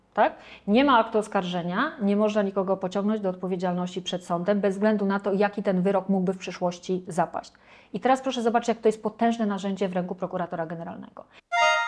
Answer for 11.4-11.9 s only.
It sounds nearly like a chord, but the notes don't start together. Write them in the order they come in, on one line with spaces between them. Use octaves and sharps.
F5 A#5 D#5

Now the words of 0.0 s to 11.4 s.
Tak? Nie ma aktu oskarżenia, nie można nikogo pociągnąć do odpowiedzialności przed sądem, bez względu na to, jaki ten wyrok mógłby w przyszłości zapaść. I teraz proszę zobaczyć, jak to jest potężne narzędzie w ręku prokuratora generalnego.